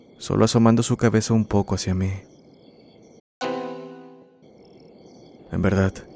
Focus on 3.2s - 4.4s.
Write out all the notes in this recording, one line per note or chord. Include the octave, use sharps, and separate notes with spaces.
C3 E3 B3 C4 F#5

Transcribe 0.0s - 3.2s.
solo asomando su cabeza un poco hacia mí.